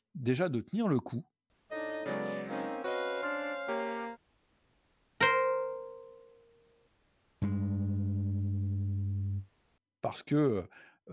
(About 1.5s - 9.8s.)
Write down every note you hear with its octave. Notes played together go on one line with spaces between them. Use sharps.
A2 D4 D#4 D#5
C#3 F#3 G#3 B3 D5
A#3 C4 C#4 D#4
C#4 F#4 B4 C5 D#5 F5
D4 C6 F6
A#3 G4 C#5
A#4 C5
G2 G#3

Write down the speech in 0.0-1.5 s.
déjà de tenir le coup,